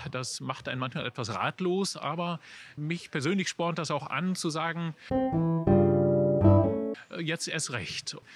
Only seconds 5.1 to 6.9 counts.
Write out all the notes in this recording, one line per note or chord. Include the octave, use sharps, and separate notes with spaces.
C4
E3 E4
G2 C#3 G3 F4
G2 E4
A3 C#4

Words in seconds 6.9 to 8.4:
äh, jetzt erst recht.